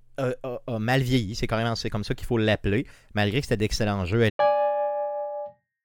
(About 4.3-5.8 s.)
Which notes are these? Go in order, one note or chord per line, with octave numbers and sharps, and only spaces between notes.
D5 G#5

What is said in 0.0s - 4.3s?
a, mal vieilli. C'est quand même c'est comme ça qu'il faut l'appeler, malgré que c'était d'excellents jeux à